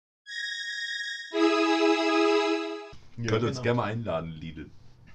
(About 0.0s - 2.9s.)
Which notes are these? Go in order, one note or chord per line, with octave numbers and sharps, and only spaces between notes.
G#6 A#6
E4 G#4 D#6 E6